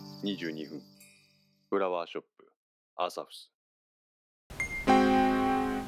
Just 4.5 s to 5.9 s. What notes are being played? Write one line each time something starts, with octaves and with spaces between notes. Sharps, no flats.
C7
G#3 C4 F#4 G5